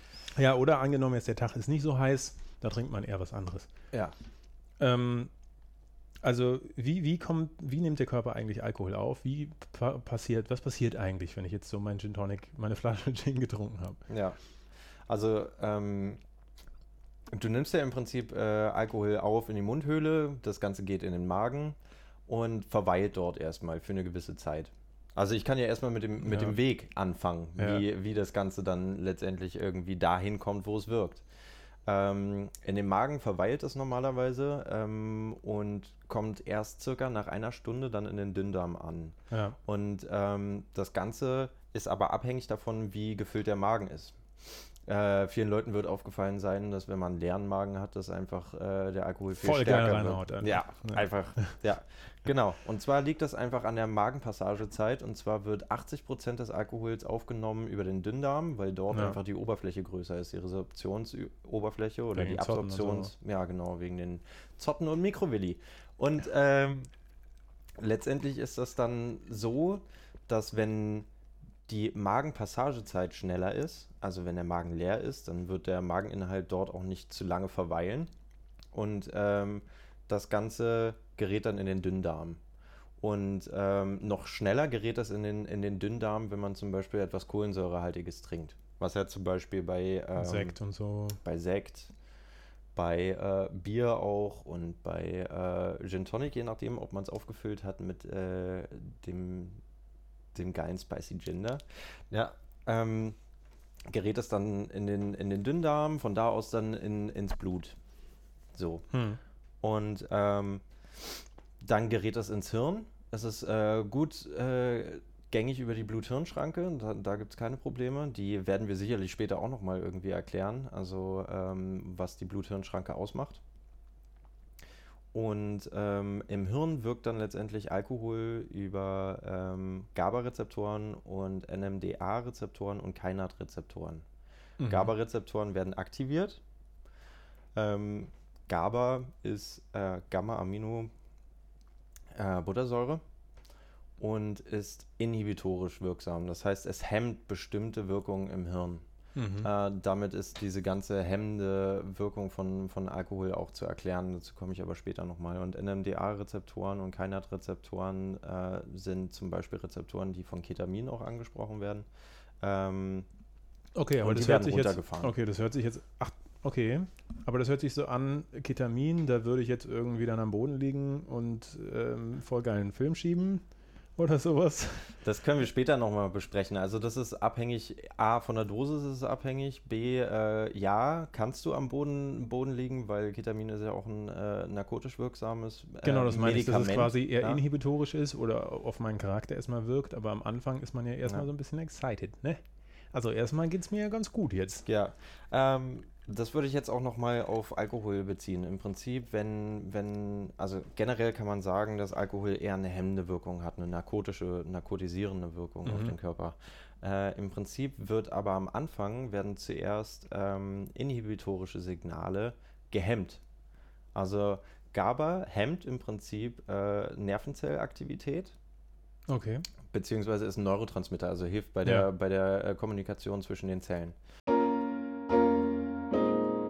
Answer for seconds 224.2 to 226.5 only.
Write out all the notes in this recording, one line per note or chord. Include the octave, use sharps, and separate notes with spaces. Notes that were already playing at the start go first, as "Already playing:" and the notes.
A#3 C#4 F4 A#4
A#3 C#4 F4 A#4
A#2 G#3 C4 D#4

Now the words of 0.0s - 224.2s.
Ja, oder angenommen jetzt der Tag ist nicht so heiß, da trinkt man eher was anderes. Ja. Ähm, also wie, wie kommt, wie nimmt der Körper eigentlich Alkohol auf? Wie pa passiert, was passiert eigentlich, wenn ich jetzt so meinen Gin Tonic, meine Flasche Gin getrunken habe? Ja. Also, ähm, du nimmst ja im Prinzip äh, Alkohol auf in die Mundhöhle, das Ganze geht in den Magen und verweilt dort erstmal für eine gewisse Zeit. Also ich kann ja erstmal mit dem, mit Ja. dem Weg anfangen, Ja. wie, wie das Ganze dann letztendlich irgendwie dahin kommt, wo es wirkt. Ähm, in dem Magen verweilt es normalerweise ähm, und kommt erst circa nach einer Stunde dann in den Dünndarm an. Ja. Und ähm, das Ganze ist aber abhängig davon, wie gefüllt der Magen ist. Äh, vielen Leuten wird aufgefallen sein, dass wenn man einen leeren Magen hat, dass einfach äh, der Alkohol viel Voll geil stärker wird. Alter. Ja, Ja. einfach. Ja, genau. Und zwar liegt das einfach an der Magenpassagezeit. Und zwar wird 80% des Alkohols aufgenommen über den Dünndarm, weil dort Ja. einfach die Oberfläche größer ist, die Resorptionsoberfläche oder Wegen die und so. Absorptions... Ja, genau, wegen den Zotten und Mikrovilli. Und ähm, letztendlich ist das dann so, dass wenn die Magenpassagezeit schneller ist, also wenn der Magen leer ist, dann wird der Mageninhalt dort auch nicht zu lange verweilen. Und ähm, das Ganze gerät dann in den Dünndarm. Und ähm, noch schneller gerät das in den, in den Dünndarm, wenn man zum Beispiel etwas Kohlensäurehaltiges trinkt. Was ja zum Beispiel bei ähm, Sekt und so. bei Sekt, bei äh, Bier auch und bei äh, Gin Tonic, je nachdem, ob man es aufgefüllt hat mit äh, dem dem geilen Spicy Ginger. Ja, ähm, gerät es dann in den, in den Dünndarm, von da aus dann in, ins Blut. So. Hm. Und ähm, dann gerät es ins Hirn. Es ist äh, gut äh, gängig über die Blut-Hirn-Schranke. Da, da gibt es keine Probleme. Die werden wir sicherlich später auch nochmal irgendwie erklären. Also ähm, was die Blut-Hirn-Schranke ausmacht. Und ähm, im Hirn wirkt dann letztendlich Alkohol über ähm, GABA-Rezeptoren und NMDA-Rezeptoren und Kainat-Rezeptoren. Mhm. GABA-Rezeptoren werden aktiviert. Ähm, GABA ist äh, Gamma-Amino-Buttersäure und ist inhibitorisch wirksam. Das heißt, es hemmt bestimmte Wirkungen im Hirn. Mhm. Äh, damit ist diese ganze hemmende Wirkung von, von Alkohol auch zu erklären. Dazu komme ich aber später nochmal. Und NMDA-Rezeptoren und Kainat-Rezeptoren äh, sind zum Beispiel Rezeptoren, die von Ketamin auch angesprochen werden. Ähm, Okay, aber das hört sich jetzt. Okay, das hört sich jetzt. Ach, okay. Aber das hört sich so an, Ketamin, da würde ich jetzt irgendwie dann am Boden liegen und ähm, voll geilen Film schieben oder sowas. das können wir später nochmal besprechen. Also das ist abhängig, A, von der Dosis ist es abhängig, B, äh, ja, kannst du am Boden, Boden liegen, weil Ketamin ist ja auch ein äh, narkotisch wirksames äh, Genau, das meine ich, dass es quasi eher ja? inhibitorisch ist oder auf meinen Charakter erstmal wirkt, aber am Anfang ist man ja erstmal Ja. so ein bisschen excited, ne? Also erstmal geht es mir ja ganz gut jetzt. Ja, ähm, das würde ich jetzt auch nochmal auf Alkohol beziehen. Im Prinzip, wenn, wenn, also generell kann man sagen, dass Alkohol eher eine hemmende Wirkung hat, eine narkotische, narkotisierende Wirkung auf Mhm. den Körper. Äh, Im Prinzip wird aber am Anfang werden zuerst ähm, inhibitorische Signale gehemmt. Also GABA hemmt im Prinzip äh, Nervenzellaktivität Okay. Beziehungsweise ist ein Neurotransmitter, also hilft bei der, Ja. bei der äh, Kommunikation zwischen den Zellen.